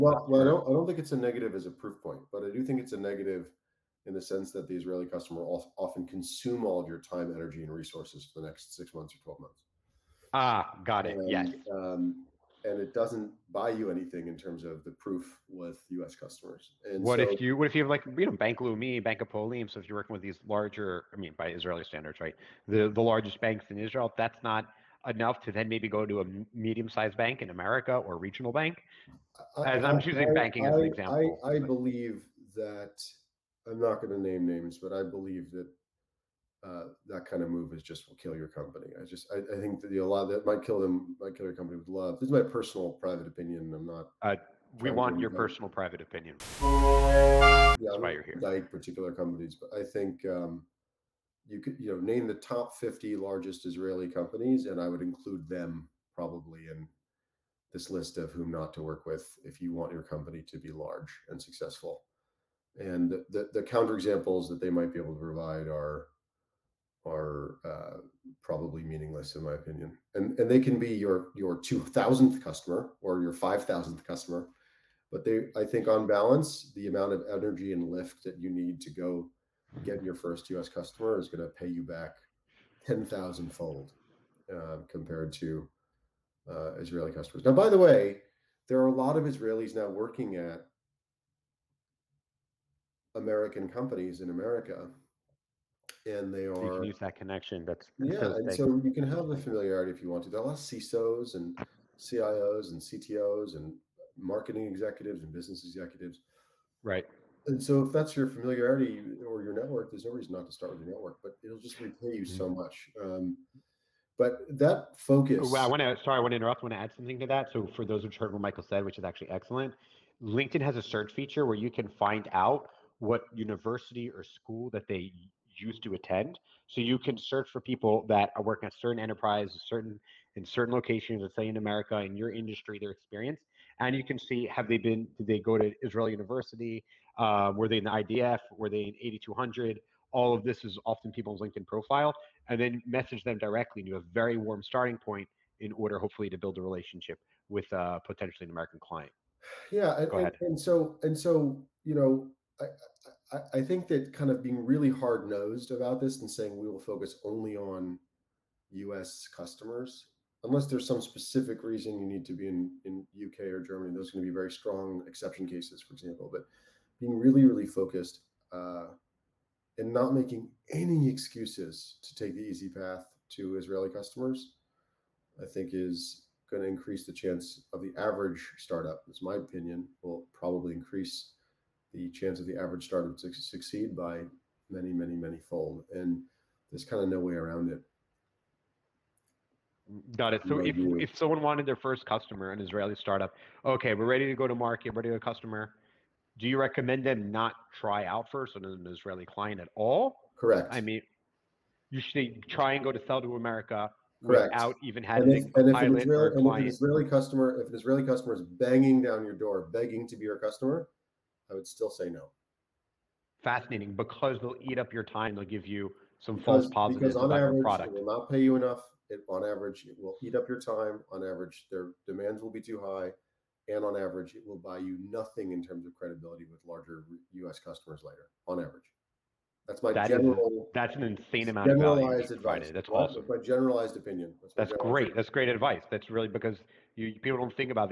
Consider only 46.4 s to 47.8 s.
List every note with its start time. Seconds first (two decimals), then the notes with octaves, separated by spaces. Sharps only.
46.62 G#1 C#3 B5
47.07 C#5
47.41 F5 D6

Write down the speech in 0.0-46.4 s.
Well, well, I don't. I don't think it's a negative as a proof point, but I do think it's a negative in the sense that the Israeli customer often consume all of your time, energy, and resources for the next six months or twelve months. Ah, got it. And, yes. Um, and it doesn't buy you anything in terms of the proof with U.S. customers. And what so, if you what if you have like you know Bank Leumi, Bank Hapoalim? So if you're working with these larger, I mean by Israeli standards, right? The the largest banks in Israel, that's not enough to then maybe go to a medium-sized bank in America or regional bank. As I, am choosing I, banking I, as an example. I, I believe that I'm not going to name names, but I believe that uh, that kind of move is just will kill your company. I just I, I think that a lot that might kill them, might kill your company with love. This is my personal private opinion. I'm not. Uh, we want your personal private opinion.